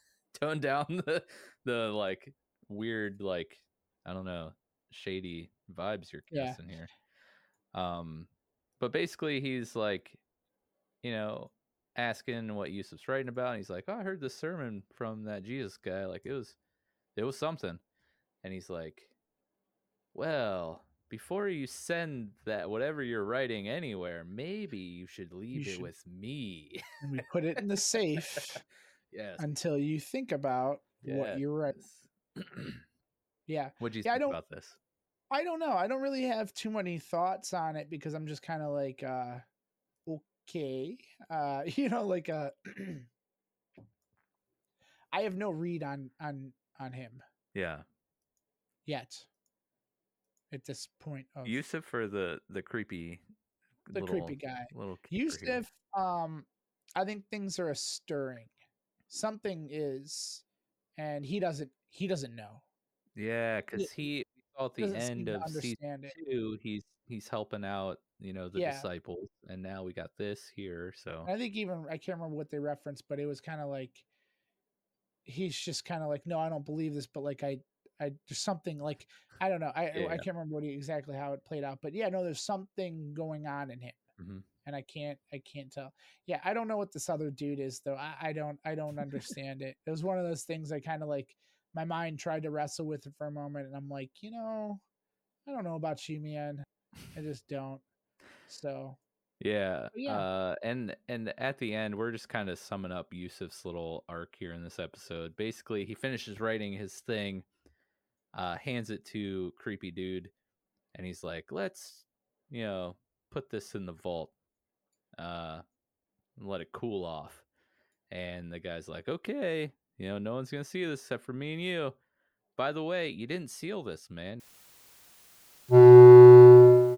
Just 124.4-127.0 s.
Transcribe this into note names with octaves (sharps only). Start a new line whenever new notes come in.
B2